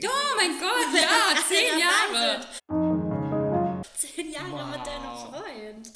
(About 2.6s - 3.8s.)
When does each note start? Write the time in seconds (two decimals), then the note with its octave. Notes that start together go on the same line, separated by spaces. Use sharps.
2.70 F2 D#4
2.90 D#3 G#3
3.11 C#3
3.32 G#3 D#4 G#4
3.52 F#2 F4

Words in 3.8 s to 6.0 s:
Zehn Jahre mit deinem Freund.